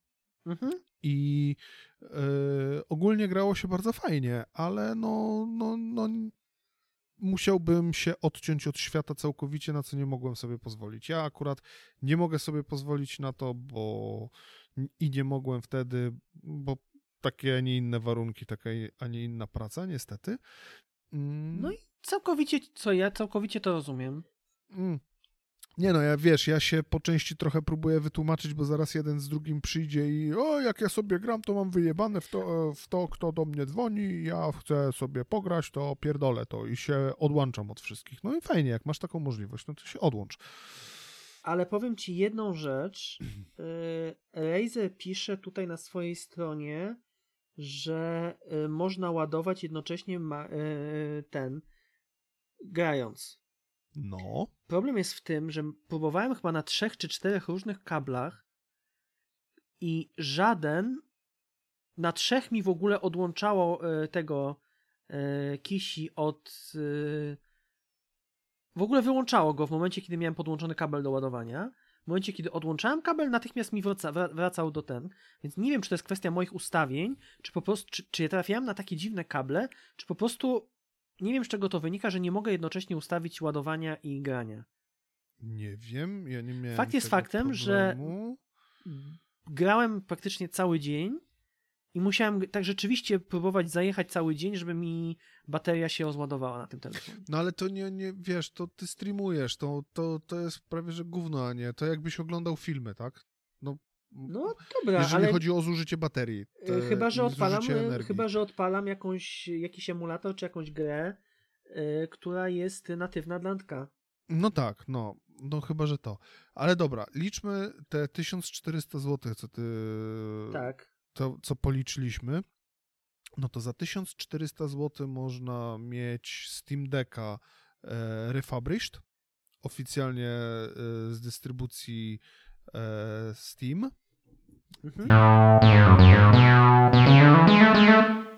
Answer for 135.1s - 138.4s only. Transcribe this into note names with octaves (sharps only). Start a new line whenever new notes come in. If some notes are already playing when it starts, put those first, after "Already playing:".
Already playing: A2
A2
G#2
F#2
F#2
G#2
B2
B2
C#3
D3
E3
G#3
A3
G#3
A3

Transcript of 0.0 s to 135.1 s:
Mhm. I e, ogólnie grało się bardzo fajnie, ale no, no, no musiałbym się odciąć od świata całkowicie, na co nie mogłem sobie pozwolić. Ja akurat nie mogę sobie pozwolić na to, bo i nie mogłem wtedy, bo takie, a nie inne warunki, taka, a nie inna praca, niestety. Mm. No i całkowicie, co ja całkowicie to rozumiem. Mm. Nie no, ja wiesz, ja się po części trochę próbuję wytłumaczyć, bo zaraz jeden z drugim przyjdzie i o, jak ja sobie gram, to mam wyjebane w to, w to kto do mnie dzwoni, ja chcę sobie pograć, to pierdolę to i się odłączam od wszystkich. No i fajnie, jak masz taką możliwość, no to się odłącz. Ale powiem ci jedną rzecz. Y, Razer pisze tutaj na swojej stronie, że y, można ładować jednocześnie ten grając. No. Problem jest w tym, że próbowałem chyba na trzech czy czterech różnych kablach i żaden na trzech mi w ogóle odłączało e, tego e, kisi od e, w ogóle wyłączało go w momencie, kiedy miałem podłączony kabel do ładowania. W momencie, kiedy odłączałem kabel, natychmiast mi wraca, wracał do ten. Więc nie wiem, czy to jest kwestia moich ustawień, czy po prostu, czy, czy ja trafiałem na takie dziwne kable, czy po prostu nie wiem z czego to wynika, że nie mogę jednocześnie ustawić ładowania i grania. Nie wiem, ja nie miałem. Fakt jest faktem, problemu. że grałem praktycznie cały dzień i musiałem tak rzeczywiście próbować zajechać cały dzień, żeby mi bateria się rozładowała na tym telefonie. No ale to nie, nie wiesz, to ty streamujesz, to, to, to jest prawie że gówno, a nie. To jakbyś oglądał filmy, tak? No, dobra, jeżeli ale... chodzi o zużycie baterii. Te, chyba, że odpalam, chyba, że odpalam jakąś, jakiś emulator czy jakąś grę, yy, która jest natywna dla Antka. No tak, no, no chyba, że to. Ale dobra, liczmy te 1400 zł, co ty. Tak. To, co policzyliśmy. No to za 1400 zł można mieć Steam Decka e, refurbished, oficjalnie e, z dystrybucji Steam. Mhm.